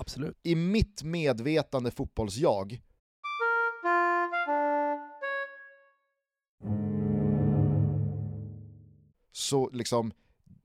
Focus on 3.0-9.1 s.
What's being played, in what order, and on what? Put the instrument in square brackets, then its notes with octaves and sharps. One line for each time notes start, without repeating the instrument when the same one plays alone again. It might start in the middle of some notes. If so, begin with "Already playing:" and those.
[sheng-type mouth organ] D6
A#4
F4
F5
D4
C#5
[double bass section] D#2 G#2 D3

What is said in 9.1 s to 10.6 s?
så liksom,